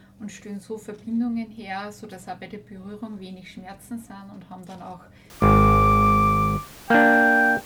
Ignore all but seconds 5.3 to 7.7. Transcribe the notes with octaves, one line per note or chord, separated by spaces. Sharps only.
G#1 D6
A#3 D4 G5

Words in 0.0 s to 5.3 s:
und stellen so Verbindungen her, sodass auch bei der Berührung wenig Schmerzen sind und haben dann auch